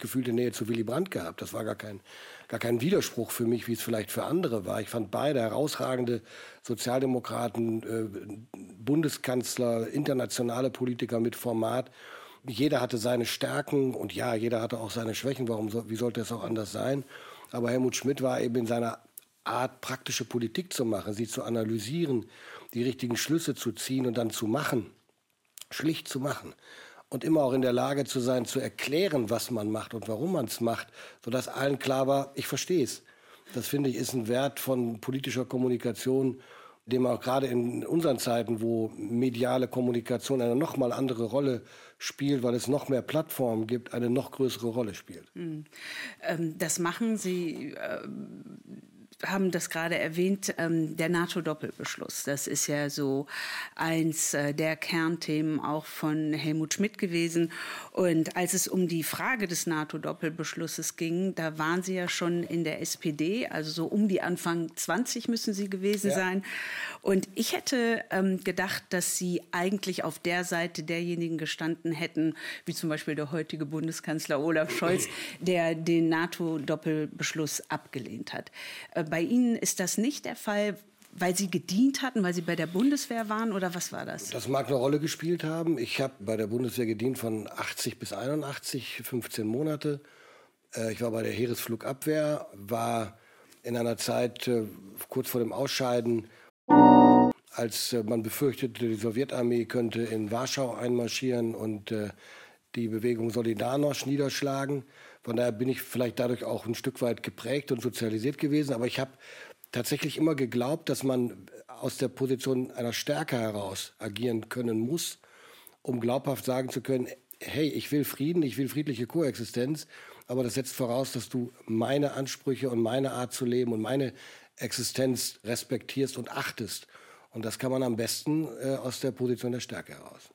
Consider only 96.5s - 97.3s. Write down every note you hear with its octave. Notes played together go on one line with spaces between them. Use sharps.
B1 B3 D4 A#5